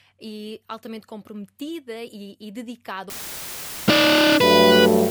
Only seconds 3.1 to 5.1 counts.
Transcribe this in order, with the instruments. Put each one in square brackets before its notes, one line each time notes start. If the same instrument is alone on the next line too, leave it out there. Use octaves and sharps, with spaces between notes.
[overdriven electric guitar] D#4 D5
[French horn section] G2 F#3 A3 [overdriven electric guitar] B4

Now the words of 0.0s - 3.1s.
e altamente comprometida e, e dedicada.